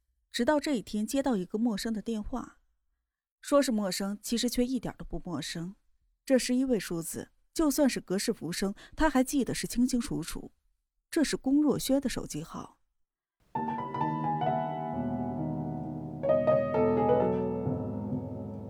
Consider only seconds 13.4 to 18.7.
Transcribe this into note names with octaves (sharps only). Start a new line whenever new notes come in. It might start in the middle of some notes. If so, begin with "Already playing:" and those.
D#2 A5
A5
B5
B5
D#3 A5
G#5
F#5
D#2 E5
E1
D#3
D#3
C#5
E1 D#5
D#5
C#5
E1 A4
G#4
B4
F#3 A4
G#1
G#1